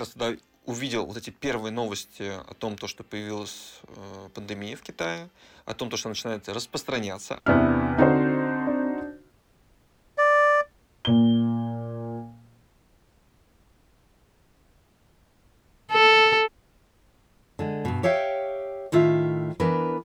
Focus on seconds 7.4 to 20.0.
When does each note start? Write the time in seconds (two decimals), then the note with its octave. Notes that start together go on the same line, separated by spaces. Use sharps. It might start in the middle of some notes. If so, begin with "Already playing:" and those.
7.46 E2 C3 B3 D4 E4 F6
7.98 D3 C4 D#4 F#4 C5
8.67 D4
10.18 D5
11.05 A#2 G7
15.92 A4
17.59 D3 G#3
17.85 G2 B2
18.03 G4 C#5 E5 F5 G5
18.92 A2 D#3 F4 E5
19.60 E3 B3 D4 A#4 B4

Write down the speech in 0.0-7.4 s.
раз тогда увидел вот эти первые новости о том, то, что появилась э, пандемия в Китае, о том, то, что начинает распространяться,